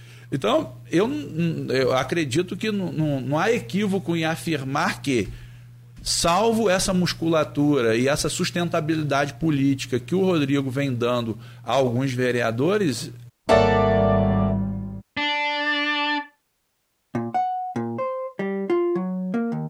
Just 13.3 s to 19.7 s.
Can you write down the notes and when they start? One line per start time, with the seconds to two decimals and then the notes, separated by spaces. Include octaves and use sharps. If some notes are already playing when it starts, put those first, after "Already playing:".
13.49 G#1 G3 A#3 A4 C#5 D5 E5 F#5
15.17 D4
17.15 A#2
17.34 F#5
17.76 A#2
17.98 C5
18.39 G3
18.70 F4
18.95 F#3
19.34 A#3
19.52 D#2